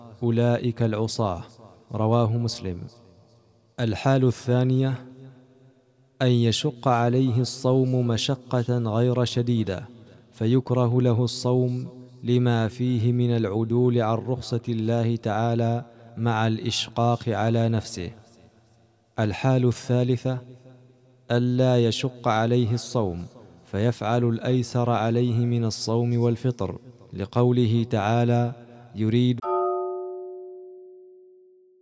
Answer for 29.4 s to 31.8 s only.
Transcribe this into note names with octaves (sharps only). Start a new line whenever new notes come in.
F#4 D5 F5 A5 D#6 E6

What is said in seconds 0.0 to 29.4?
أولئك العصاة. رواه مسلم. الحال الثانية أن يشق عليه الصوم مشقة غير شديدة فيكره له الصوم لما فيه من العدول عن رخصة الله تعالى مع الإشقاق على نفسه. الحال الثالثه الا يشق عليه الصوم فيفعل الأيسر عليه من الصوم والفطر لقوله تعالى يريد